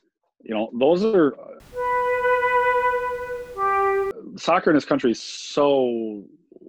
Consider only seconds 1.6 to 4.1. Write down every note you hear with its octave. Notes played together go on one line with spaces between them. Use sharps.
B4
G4